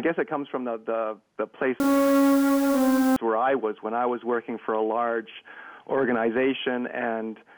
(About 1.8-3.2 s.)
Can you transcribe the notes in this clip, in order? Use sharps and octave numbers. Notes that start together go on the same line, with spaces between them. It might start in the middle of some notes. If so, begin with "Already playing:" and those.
Already playing: C#4
C4